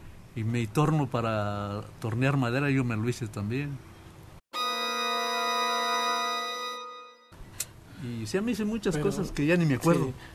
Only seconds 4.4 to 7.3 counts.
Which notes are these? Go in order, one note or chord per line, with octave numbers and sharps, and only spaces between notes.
A#3 B4 D#6 B6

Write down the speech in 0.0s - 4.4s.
y mi torno para tornear madera yo me lo hice también.